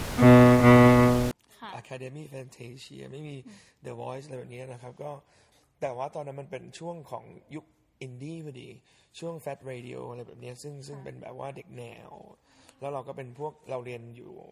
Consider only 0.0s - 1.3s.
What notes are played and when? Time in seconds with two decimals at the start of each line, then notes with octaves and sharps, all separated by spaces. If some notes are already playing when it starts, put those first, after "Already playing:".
0.19 B2
0.61 B2